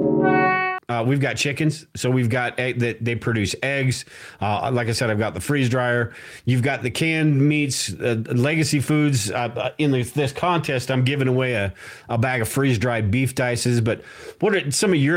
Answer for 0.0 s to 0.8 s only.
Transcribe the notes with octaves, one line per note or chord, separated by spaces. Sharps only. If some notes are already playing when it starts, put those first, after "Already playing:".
Already playing: D#2 C#3 F#3
F#4